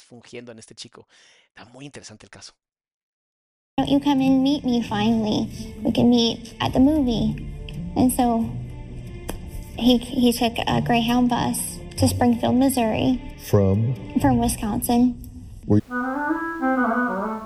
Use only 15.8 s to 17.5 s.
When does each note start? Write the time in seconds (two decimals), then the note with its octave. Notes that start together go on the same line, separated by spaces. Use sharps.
15.90 B3
16.03 C4
16.16 D4
16.31 E4
16.61 C4
16.77 B3
16.86 A3
16.92 B3
17.09 F#3
17.16 G3
17.24 A3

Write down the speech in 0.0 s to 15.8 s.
fungiendo en este chico. Está muy interesante el caso. don't you come and meet me finally? We can meet at the movie. And so he he took a Greyhound bus to Springfield, Missouri From? from Wisconsin. Were